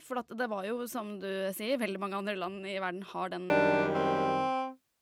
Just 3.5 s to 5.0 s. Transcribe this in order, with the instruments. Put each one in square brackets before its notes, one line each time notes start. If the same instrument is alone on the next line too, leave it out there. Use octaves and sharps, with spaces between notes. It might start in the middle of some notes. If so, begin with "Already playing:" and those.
Already playing: [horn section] F#2 D#3 G3 D4
C4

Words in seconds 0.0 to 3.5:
For det var jo, som du sier, veldig mange andre land i verden har den